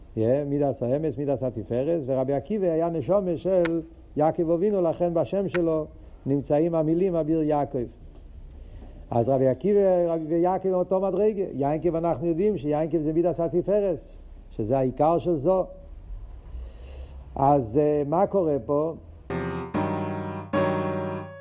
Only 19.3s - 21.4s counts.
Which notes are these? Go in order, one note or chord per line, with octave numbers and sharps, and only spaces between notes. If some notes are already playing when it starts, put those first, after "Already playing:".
Already playing: E2 C3 F3
G2 D#3 F#3
G2 D#3 F#3 C#5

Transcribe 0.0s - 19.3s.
מידס האמס, מידס התפארס, ורבי עקיבא היה נשומה של יעקב אבינו, לכן בשם שלו נמצאים המילים אביר יעקב. אז רבי עקיבא ויעקב הם אותו מדרגה, יעקב אנחנו יודעים שיעקב זה מידס התפארס, שזה העיקר של זו. אז אה, מה קורה פה?